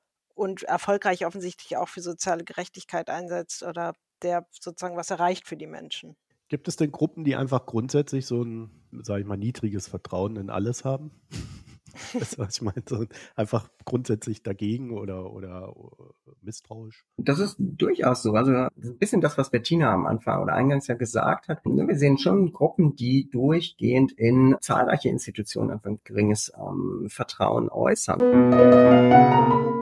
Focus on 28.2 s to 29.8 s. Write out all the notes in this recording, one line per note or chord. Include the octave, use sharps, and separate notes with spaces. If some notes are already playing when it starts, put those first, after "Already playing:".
Already playing: B3
B2
D#5
B3
D#5
B2
F5
C#3 F#5
A#5
A#3
B5
A#3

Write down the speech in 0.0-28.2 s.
und erfolgreich offensichtlich auch für soziale Gerechtigkeit einsetzt oder der sozusagen was erreicht für die Menschen. Gibt es denn Gruppen, die einfach grundsätzlich so ein, sage ich mal, niedriges Vertrauen in alles haben? Das, was ich meine, einfach grundsätzlich dagegen oder, oder misstrauisch. Das ist durchaus so. Also ein bisschen das, was Bettina am Anfang oder eingangs ja gesagt hat. Wir sehen schon Gruppen, die durchgehend in zahlreiche Institutionen einfach ein geringes ähm, Vertrauen äußern.